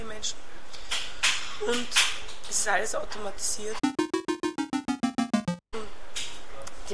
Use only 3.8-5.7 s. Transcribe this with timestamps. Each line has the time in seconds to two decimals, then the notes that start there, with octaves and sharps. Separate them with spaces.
3.83 C4 D4
3.99 D#4 F4
4.14 E4 F#4
4.28 D#4 F4
4.44 D#4 F4
4.58 C#4 D#4
4.73 C4 D4
4.88 B3 C#4
5.03 A#3 C4
5.18 A#3 C4
5.34 G#3 A#3
5.48 F3